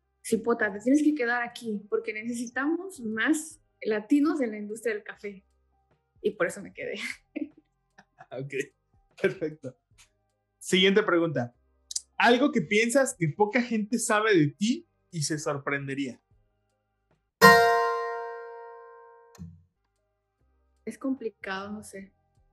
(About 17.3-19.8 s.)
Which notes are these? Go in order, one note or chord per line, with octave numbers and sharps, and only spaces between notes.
A#4 C5 F5 A#5 C6